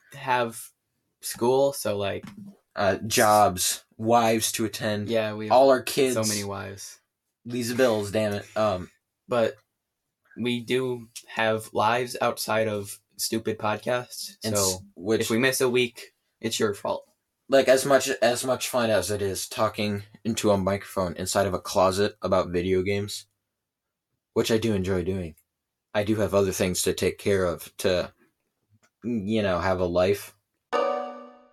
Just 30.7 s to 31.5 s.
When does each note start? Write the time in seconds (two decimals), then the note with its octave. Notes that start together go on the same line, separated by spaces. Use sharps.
30.73 B3 C#5 D5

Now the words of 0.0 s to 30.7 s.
have school, so like, uh, jobs, wives to attend, yeah, we all our kids, so many wives. these bills. Damn it. Um, But we do have lives outside of stupid podcast. and So which if we miss a week, it's your fault. like as much as much fun as it is talking into a microphone inside of a closet about video games, which I do enjoy doing. I do have other things to take care of to, you know, have a life.